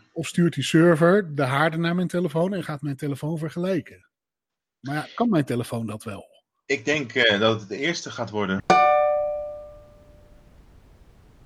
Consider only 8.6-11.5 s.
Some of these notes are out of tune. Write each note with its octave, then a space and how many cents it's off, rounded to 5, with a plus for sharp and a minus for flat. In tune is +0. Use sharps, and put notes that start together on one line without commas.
D5 +20 F#5 +0